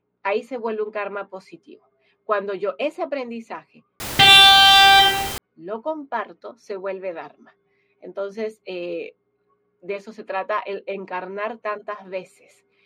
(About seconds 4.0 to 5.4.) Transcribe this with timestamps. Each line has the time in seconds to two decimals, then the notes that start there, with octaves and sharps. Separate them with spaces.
4.20 G4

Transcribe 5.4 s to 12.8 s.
lo comparto, se vuelve dharma. Entonces, eh, de eso se trata el encarnar tantas veces,